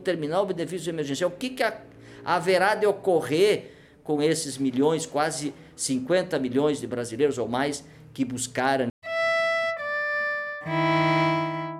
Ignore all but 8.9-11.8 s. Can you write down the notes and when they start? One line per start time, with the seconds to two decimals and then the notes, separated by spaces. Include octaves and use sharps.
9.07 E5
9.81 D5
10.65 D#3 E4